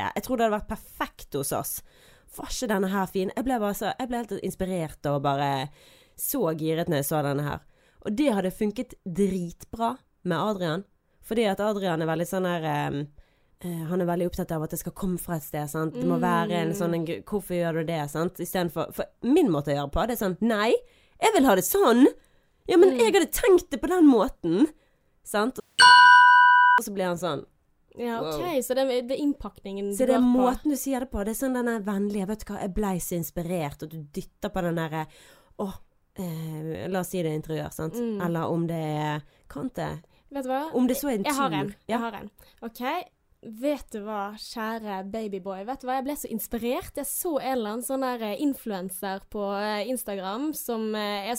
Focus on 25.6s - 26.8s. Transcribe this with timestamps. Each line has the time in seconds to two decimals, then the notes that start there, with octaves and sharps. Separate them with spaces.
25.79 B5 F#6 G6 F#7